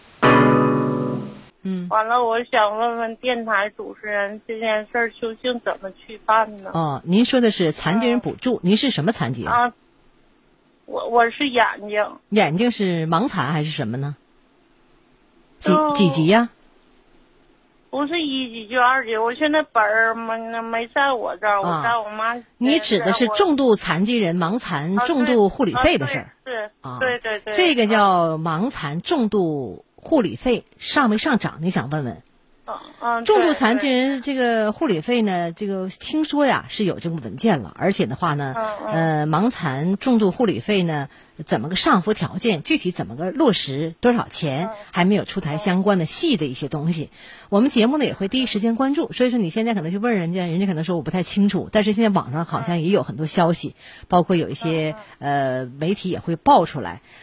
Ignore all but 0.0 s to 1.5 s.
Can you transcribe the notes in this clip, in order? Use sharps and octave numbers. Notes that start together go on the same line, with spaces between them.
C#2 B2 D3 G#4 B4 D#5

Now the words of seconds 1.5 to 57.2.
嗯，完了，我想问问电台主持人这件事儿究竟怎么去办呢？哦，您说的是残疾人补助，您是什么残疾啊？我我是眼睛。眼睛是盲残还是什么呢？几几级呀？不是一级就二级，我现在本儿没没在我这儿，我在我妈。你指的是重度残疾人盲残重度护理费的事儿？是啊，对对对。这个叫盲残重度。护理费上没上涨？你想问问？嗯嗯，重度残疾人这个护理费呢，这个听说呀是有这个文件了，而且的话呢，呃，盲残重度护理费呢，怎么个上浮条件，具体怎么个落实，多少钱，还没有出台相关的细的一些东西。我们节目呢也会第一时间关注，所以说你现在可能去问人家，人家可能说我不太清楚，但是现在网上好像也有很多消息，包括有一些呃媒体也会爆出来。